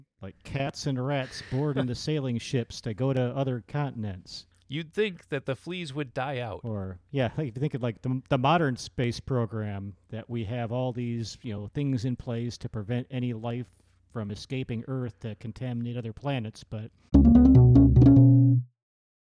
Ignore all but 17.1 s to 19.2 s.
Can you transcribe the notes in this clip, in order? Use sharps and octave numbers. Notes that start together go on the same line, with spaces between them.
C#2 C#4
A#3
C#2 B3
C4
B2
C#2 C#4
B2
D4
C#4
B2